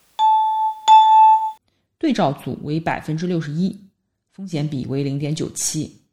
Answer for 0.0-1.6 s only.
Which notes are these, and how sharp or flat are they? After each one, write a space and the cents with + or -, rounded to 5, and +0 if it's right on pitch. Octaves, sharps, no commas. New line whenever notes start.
A5 -15
A5 -10